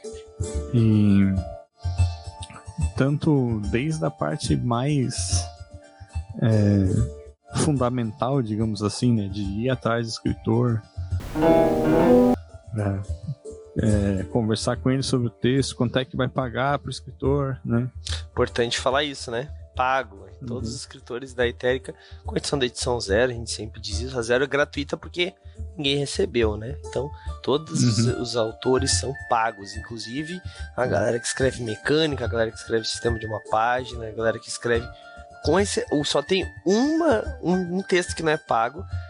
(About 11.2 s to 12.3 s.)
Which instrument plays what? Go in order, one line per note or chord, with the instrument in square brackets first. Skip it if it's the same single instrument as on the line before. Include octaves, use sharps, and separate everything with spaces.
[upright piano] D#3
[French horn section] B2 G3 A#3 D#4 G4 [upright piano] E3
[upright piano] D#3
E3
[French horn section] B2 G3 B3 [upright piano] F3